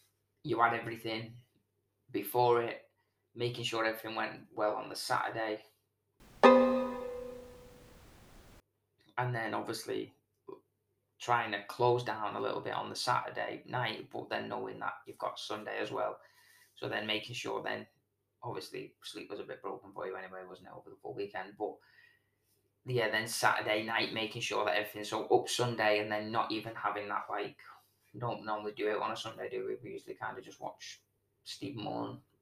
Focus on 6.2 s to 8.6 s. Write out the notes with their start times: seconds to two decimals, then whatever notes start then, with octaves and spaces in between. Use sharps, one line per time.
6.43 B3 B4 C5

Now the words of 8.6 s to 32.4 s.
and then obviously trying to close down a little bit on the Saturday night, but then knowing that you've got Sunday as well. So then making sure then obviously sleep was a bit broken for you anyway, wasn't it, over the full weekend? But yeah, then Saturday night making sure that everything's so up Sunday and then not even having that like don't normally do it on a Sunday, do we? We usually kind of just watch Stephen Mullen